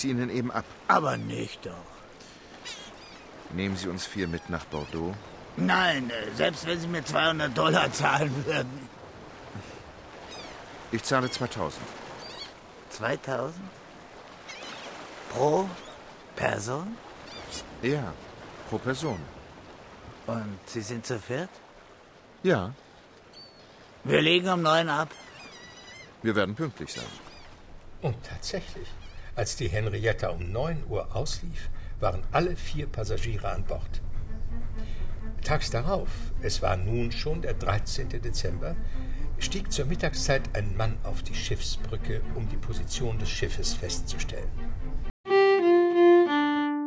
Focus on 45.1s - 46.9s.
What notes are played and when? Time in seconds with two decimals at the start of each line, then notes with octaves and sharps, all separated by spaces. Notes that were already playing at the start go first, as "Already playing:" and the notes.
45.28 G4
45.62 F4
45.95 F4
46.29 D4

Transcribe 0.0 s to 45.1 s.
sie Ihnen eben ab. Aber nicht doch. Nehmen Sie uns vier mit nach Bordeaux. Nein, äh, selbst wenn Sie mir 200 Dollar zahlen würden. Ich zahle 2000. 2000? Pro Person? Ja, pro Person. Und Sie sind zu viert? Ja, Wir legen um neun ab. wir werden pünktlich sein. Und tatsächlich, als die Henrietta um 9 Uhr auslief, waren alle vier Passagiere an Bord. Tags darauf, es war nun schon der 13. Dezember, stieg zur Mittagszeit ein Mann auf die Schiffsbrücke, um die Position des Schiffes festzustellen.